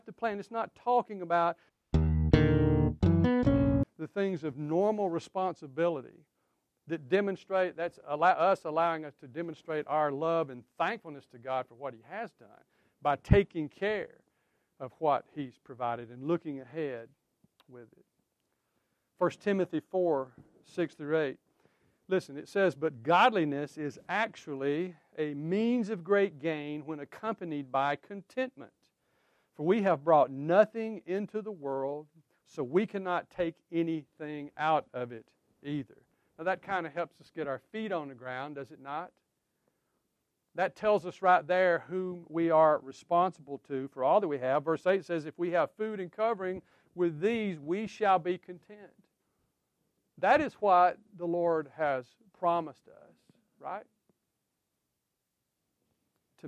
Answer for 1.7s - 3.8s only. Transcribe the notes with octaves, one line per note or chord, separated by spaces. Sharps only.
D#2
D#2 A#2 D3 D#3
F#2 E3
B3
F1 A#1 C#4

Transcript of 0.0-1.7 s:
to plan. It's not talking about